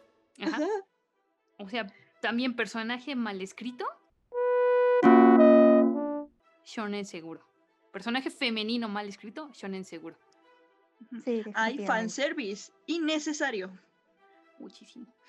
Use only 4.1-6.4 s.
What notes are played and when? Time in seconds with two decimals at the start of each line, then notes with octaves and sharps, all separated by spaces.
4.35 B4
5.03 A#3 C#4 F4 F#4
5.38 D#5
5.94 D4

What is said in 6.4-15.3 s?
shonen seguro. Personaje femenino mal escrito, shonen seguro. Sí, Hay fanservice innecesario. Muchísimo.